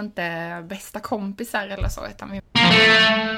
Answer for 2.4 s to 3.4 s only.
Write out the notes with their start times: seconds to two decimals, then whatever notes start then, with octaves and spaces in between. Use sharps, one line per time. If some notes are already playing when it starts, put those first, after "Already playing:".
2.56 A#3
2.63 F3
2.70 A3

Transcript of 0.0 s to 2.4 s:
inte bästa kompisar eller så, utan vi